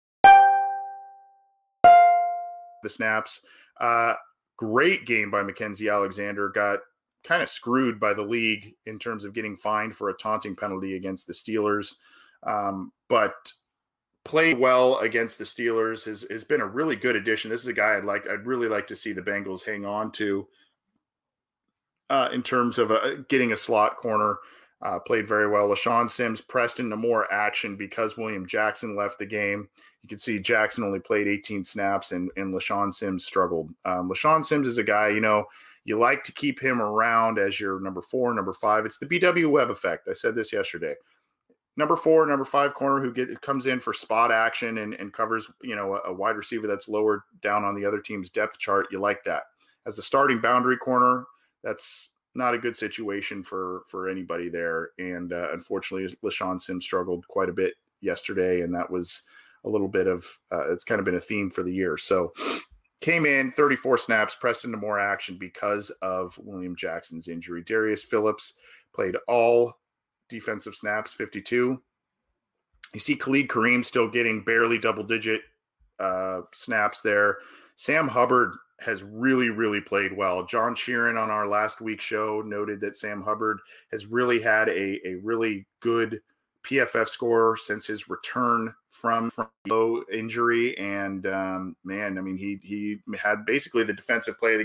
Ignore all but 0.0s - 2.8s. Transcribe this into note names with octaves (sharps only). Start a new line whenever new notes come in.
G5
F5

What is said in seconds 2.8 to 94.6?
the snaps. Uh, great game by Mackensie Alexander. Got kind of screwed by the league in terms of getting fined for a taunting penalty against the Steelers. Um, but played well against the Steelers has, has been a really good addition. This is a guy I'd like I'd really like to see the Bengals hang on to uh, in terms of uh, getting a slot corner. Uh, played very well. LeShaun Sims pressed into more action because William Jackson left the game. You can see Jackson only played 18 snaps and, and LeShaun Sims struggled. Um, LeShaun Sims is a guy, you know, you like to keep him around as your number four, number five. It's the BW Webb effect. I said this yesterday. Number four, number five corner who get, comes in for spot action and, and covers, you know, a, a wide receiver that's lower down on the other team's depth chart. You like that. As the starting boundary corner, that's not a good situation for for anybody there. And uh, unfortunately, LeShaun Sims struggled quite a bit yesterday, and that was a little bit of uh, it's kind of been a theme for the year. So came in 34 snaps, pressed into more action because of William Jackson's injury. Darius Phillips played all defensive snaps, 52. You see Khalid Kareem still getting barely double digit uh, snaps there. Sam Hubbard has really, really played well. John Sheeran on our last week show noted that Sam Hubbard has really had a, a really good PFF score since his return from from low injury. And um, man, I mean, he he had basically the defensive play of the